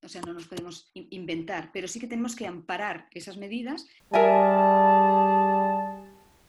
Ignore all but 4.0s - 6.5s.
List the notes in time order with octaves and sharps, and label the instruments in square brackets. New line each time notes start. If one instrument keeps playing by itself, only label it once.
[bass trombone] G3 [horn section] G#4 A5 [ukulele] A#4 E5 G#5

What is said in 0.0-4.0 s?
O sea, no nos podemos inventar, pero sí que tenemos que amparar esas medidas